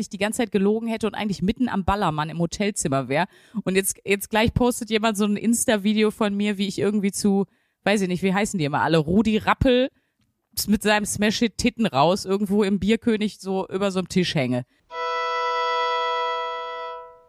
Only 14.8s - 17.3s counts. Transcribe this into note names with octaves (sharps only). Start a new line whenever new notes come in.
B4 E5